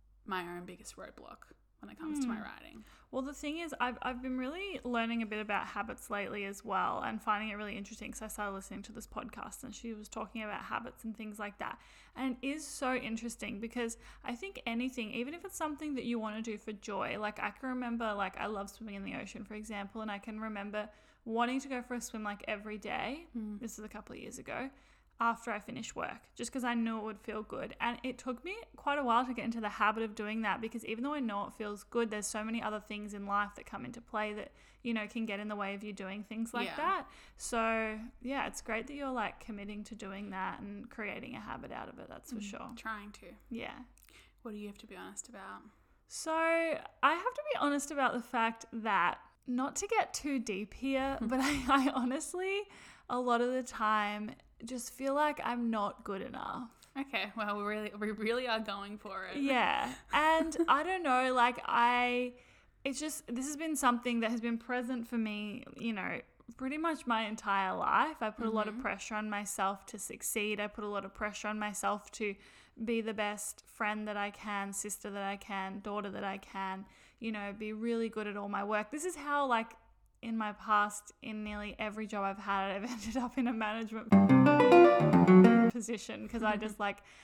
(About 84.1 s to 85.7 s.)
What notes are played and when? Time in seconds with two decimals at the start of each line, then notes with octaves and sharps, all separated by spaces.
84.12 G2
84.29 C3
84.46 D4
84.60 B4
84.72 F4
84.84 D5
85.00 D#2
85.13 F2
85.27 F#3
85.44 A#3